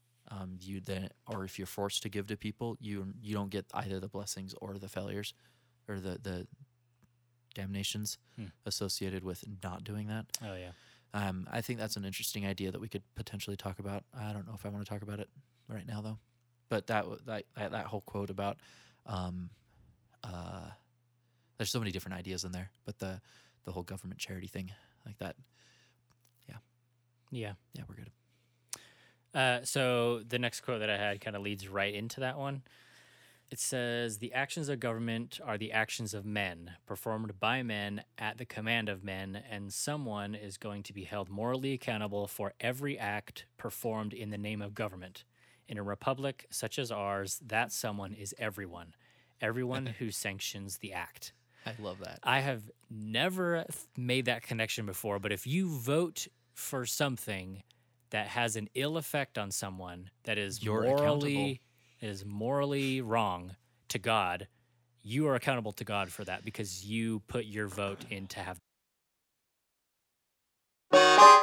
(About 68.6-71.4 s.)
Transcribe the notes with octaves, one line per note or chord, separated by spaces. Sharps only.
D#3 F#4 C#5
G4 G#4 D5 G5 C6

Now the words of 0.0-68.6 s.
um, you then, or if you're forced to give to people, you you don't get either the blessings or the failures, or the the damnations Hmm. associated with not doing that. oh yeah. Um, I think that's an interesting idea that we could potentially talk about. I don't know if I want to talk about it right now though, but that that that, that whole quote about um, uh, there's so many different ideas in there, but the the whole government charity thing like that. Yeah. Yeah. Yeah, we're good. Uh, so the next quote that I had kind of leads right into that one. It says, The actions of government are the actions of men, performed by men at the command of men, and someone is going to be held morally accountable for every act performed in the name of government. In a republic such as ours, that someone is everyone, everyone who sanctions the act. I love that. I have never th- made that connection before, but if you vote for something that has an ill effect on someone that is You're morally is morally wrong to God, you are accountable to God for that because you put your vote in to have